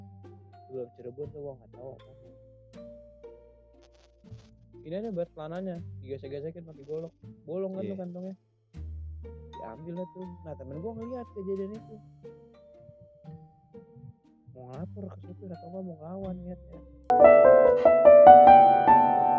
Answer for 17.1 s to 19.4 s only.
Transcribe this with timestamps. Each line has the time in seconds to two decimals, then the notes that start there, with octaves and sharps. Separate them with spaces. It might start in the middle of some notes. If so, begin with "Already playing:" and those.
Already playing: A4 B4 F#5
17.20 D5
17.24 E5
17.44 C5
17.65 B4
17.85 E5
18.05 D5
18.27 F#5
18.47 G5
18.88 A5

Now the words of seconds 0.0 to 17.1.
Belum Cirebon tuh gue nggak tahu apa. Ini aja buat celananya digesek-gesekin pakai golok. Bolong kan tuh Iya. kantongnya. Diambil lah tuh. Nah temen gue ngeliat kejadian itu mau ngelapor ke supir atau nggak mau ngelawan niatnya